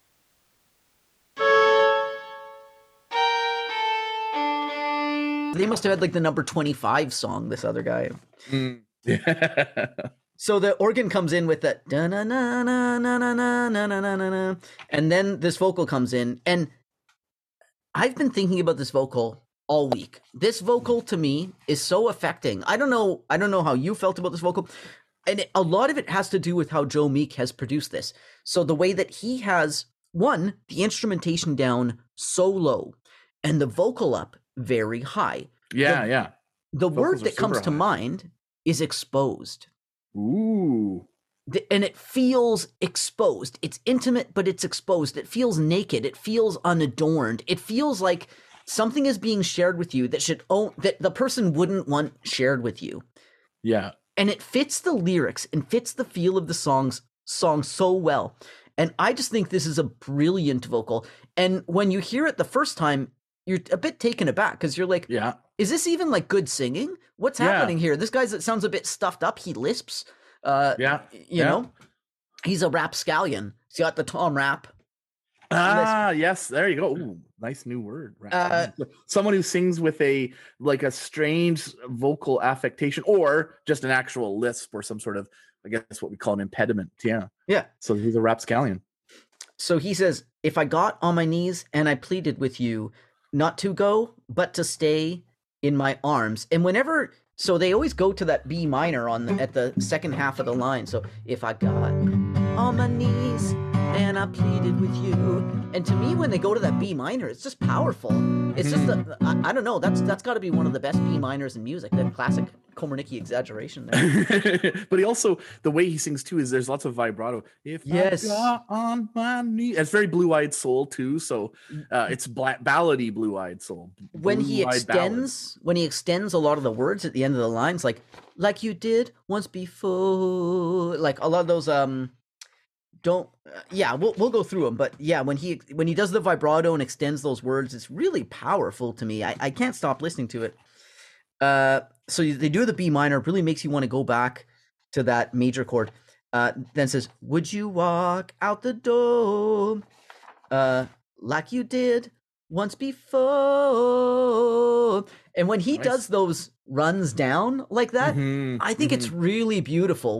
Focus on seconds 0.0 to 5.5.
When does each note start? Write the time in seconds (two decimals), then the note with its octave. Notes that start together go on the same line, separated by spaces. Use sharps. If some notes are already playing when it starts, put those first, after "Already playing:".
1.40 A4 C#5
3.11 A#4 G5
3.69 A4
4.33 D4
4.68 D4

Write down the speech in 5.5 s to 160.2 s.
They must have had like the number twenty five song. This other guy. Yeah. So the organ comes in with that na na na na na na na na na na, and then this vocal comes in, and I've been thinking about this vocal all week. This vocal to me is so affecting. I don't know. I don't know how you felt about this vocal, and a lot of it has to do with how Joe Meek has produced this. So the way that he has one the instrumentation down so low, and the vocal up very high. yeah, yeah. The word Vocals are that comes super to mind is exposed. Ooh. Th- and it feels exposed. It's intimate, but it's exposed. It feels naked. It feels unadorned. It feels like something is being shared with you that should own that the person wouldn't want shared with you. Yeah. And it fits the lyrics and fits the feel of the songs song so well. And I just think this is a brilliant vocal. And when you hear it the first time, you're a bit taken aback because you're like, Yeah. is this even like good singing? What's Yeah. happening here? This guy's it sounds a bit stuffed up. He lisps. Uh, Yeah. you Yeah. know, he's a rapscallion. He's got the Tom rap. Ah, yes. There you go. Ooh, nice new word. Uh, Someone who sings with a like a strange vocal affectation, or just an actual lisp, or some sort of, I guess, what we call an impediment. Yeah. Yeah. So he's a rapscallion. So he says, if I got on my knees and I pleaded with you not to go, but to stay in my arms. And whenever, so they always go to that B minor on the, at the second half of the line. So if I got on my knees and I pleaded with you, and to me, when they go to that B minor, it's just powerful. It's just, a, I, I don't know. That's that's got to be one of the best B minors in music. That classic Komarnicki exaggeration there. but he also the way he sings too is there's lots of vibrato. If Yes. On my knee, it's very blue eyed soul too. So uh, it's bla- ballady blue eyed soul. when he Blue-eyed ballad. extends when he extends a lot of the words at the end of the lines like like you did once before like a lot of those um don't uh, yeah we'll we'll go through them but yeah when he when he does the vibrato and extends those words it's really powerful to me. I, I can't stop listening to it. Uh so they do the b minor really makes you want to go back to that major chord. Uh then says would you walk out the door uh like you did once before? And when he Nice. does those runs down like that Mhm, I think it's really beautiful.